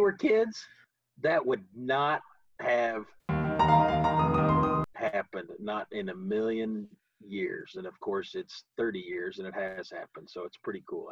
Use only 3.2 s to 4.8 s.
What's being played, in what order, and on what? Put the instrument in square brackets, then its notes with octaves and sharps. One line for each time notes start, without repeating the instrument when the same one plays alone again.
[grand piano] D#2
D#3
D#2 A#5
F5
D#3 D#5
D#2 F5
D#3 A#5
F1 D#6
D#2 D#6
D#3
F1 C6
D#3 D#6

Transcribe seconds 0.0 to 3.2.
were kids, that would not have